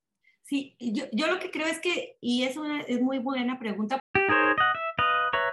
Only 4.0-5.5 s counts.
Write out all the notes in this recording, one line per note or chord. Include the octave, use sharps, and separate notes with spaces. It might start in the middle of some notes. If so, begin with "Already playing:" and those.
G4
D#4 G#4 A#4 C5 C#5
D#5 F#5
E5
B4 D#5 F5
B4 C#5 E5 A#5 C#6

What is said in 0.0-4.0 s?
Sí, yo, yo, lo que creo es que, y es, una, es muy buena pregunta